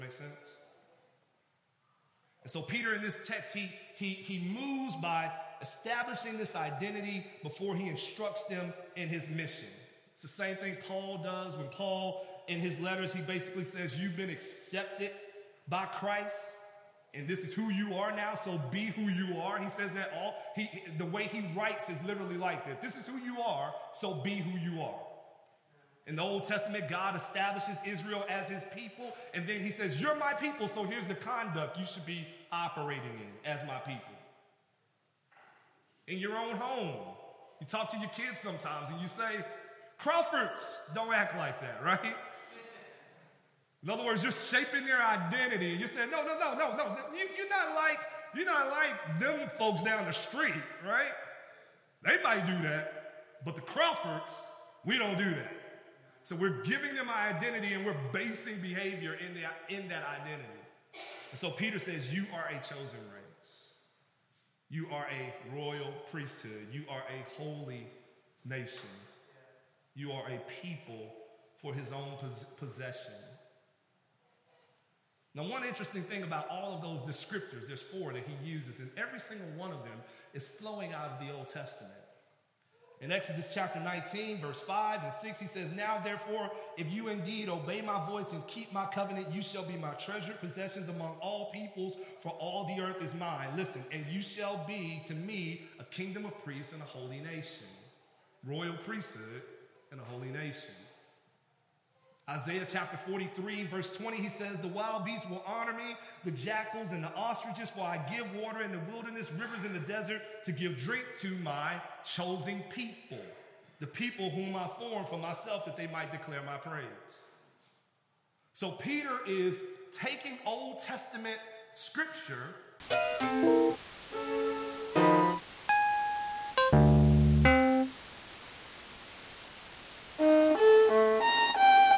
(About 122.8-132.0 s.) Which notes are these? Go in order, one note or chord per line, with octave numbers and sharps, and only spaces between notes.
B4 D#5 F5
C4 A4
E4 A#4
C#4 A4
D#3 F3 D#4 F#4 B4 D#5 B5
G#5
C5
D2
C4
D#4
A4
A3
A#5
G5